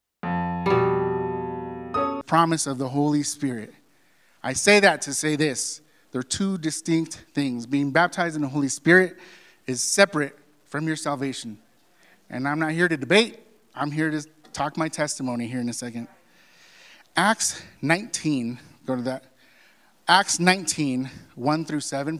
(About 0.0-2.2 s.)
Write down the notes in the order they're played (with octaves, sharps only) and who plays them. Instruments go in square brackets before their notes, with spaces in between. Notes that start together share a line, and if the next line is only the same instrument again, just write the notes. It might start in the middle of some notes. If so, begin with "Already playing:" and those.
[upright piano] F2
[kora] B2 G3
[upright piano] C#4 A4 D#6